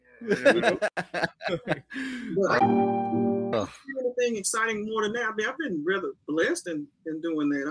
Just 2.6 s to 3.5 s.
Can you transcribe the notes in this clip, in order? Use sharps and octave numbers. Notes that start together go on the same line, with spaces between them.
A#2 G3 G5
A#2 G3